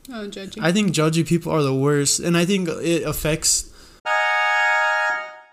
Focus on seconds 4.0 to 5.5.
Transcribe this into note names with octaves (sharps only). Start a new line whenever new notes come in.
D#5 F#5 G#5 A#5 F6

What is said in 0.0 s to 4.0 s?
Oh, judging. I think judgy people are the worst, and I think it affects